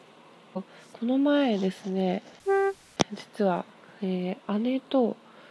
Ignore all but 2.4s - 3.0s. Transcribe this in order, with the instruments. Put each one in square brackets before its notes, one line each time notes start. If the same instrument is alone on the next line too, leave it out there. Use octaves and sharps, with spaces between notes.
[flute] G4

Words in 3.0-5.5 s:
実は、えー、姉と